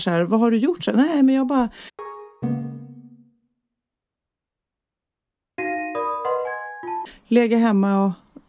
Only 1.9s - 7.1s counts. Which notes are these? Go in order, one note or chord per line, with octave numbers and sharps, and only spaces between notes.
G#4 A#4 G#5 A#5 C#6 D#6
C#3 G#3 A#3 B3
D#4 F#4 F5 A#6 D#7
A#4 D5 B5 D#6
B4 D#5 F#5 C6
G#5 G#6
F4 A5